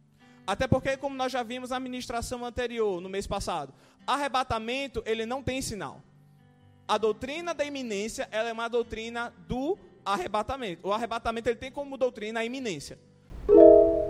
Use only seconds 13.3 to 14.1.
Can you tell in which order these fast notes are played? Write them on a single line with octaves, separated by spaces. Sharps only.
G#4 A#4 E4 E5 D#5